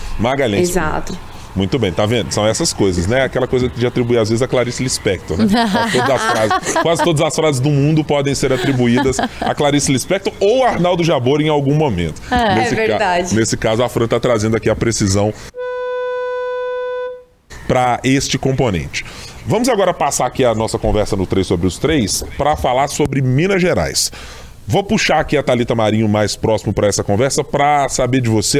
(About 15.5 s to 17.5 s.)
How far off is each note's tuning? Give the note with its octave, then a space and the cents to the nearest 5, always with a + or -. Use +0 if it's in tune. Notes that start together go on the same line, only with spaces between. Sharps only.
B4 +20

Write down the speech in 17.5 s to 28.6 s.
para este componente. Vamos agora passar aqui a nossa conversa no 3 sobre os 3 para falar sobre Minas Gerais. Vou puxar aqui a Talita Marinho mais próximo para essa conversa para saber de você